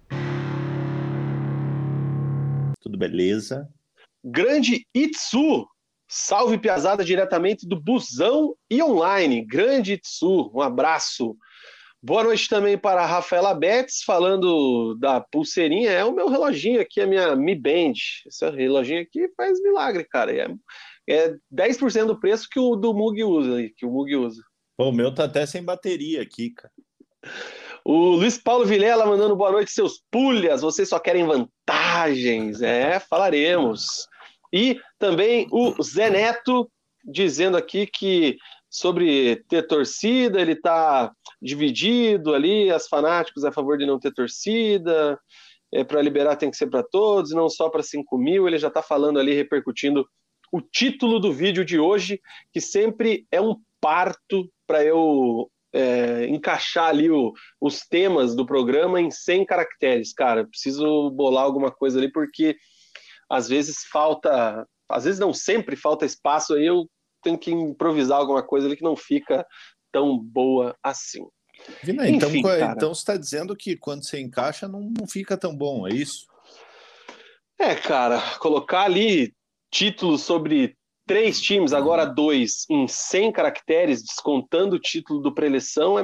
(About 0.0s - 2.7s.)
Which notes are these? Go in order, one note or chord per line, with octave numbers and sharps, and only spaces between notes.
C#3 F3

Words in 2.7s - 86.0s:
Tudo beleza. Grande Itsu, salve Piazada diretamente do Busão e Online. Grande Itsu, um abraço. Boa noite também para a Rafaela Betts, falando da pulseirinha. É o meu reloginho aqui, a minha Mi Band. Esse reloginho aqui faz milagre, cara. É, é 10% do preço que o do Mug usa, que o Mug usa. Pô, o meu tá até sem bateria aqui, cara. O Luiz Paulo Vilela mandando boa noite, seus pulhas. Vocês só querem vantagens. É, falaremos. E também o Zé Neto dizendo aqui que sobre ter torcida, ele tá dividido ali, as fanáticos é a favor de não ter torcida, é, para liberar tem que ser para todos, não só para 5 mil. Ele já está falando ali, repercutindo o título do vídeo de hoje, que sempre é um parto para eu é, encaixar ali o, os temas do programa em 100 caracteres. Cara, preciso bolar alguma coisa ali, porque às vezes falta, às vezes não sempre falta espaço, aí eu tenho que improvisar alguma coisa ali que não fica tão boa assim. Vina, então, Enfim, então você está dizendo que quando você encaixa não, não fica tão bom, é isso? É, cara, colocar ali títulos sobre três times, agora dois, em 100 caracteres, descontando o título do preleção, é